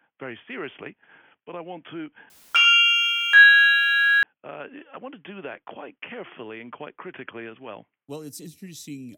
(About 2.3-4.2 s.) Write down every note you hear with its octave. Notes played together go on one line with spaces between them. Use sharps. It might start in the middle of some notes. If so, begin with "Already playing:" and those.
F6 D7 F7
G#6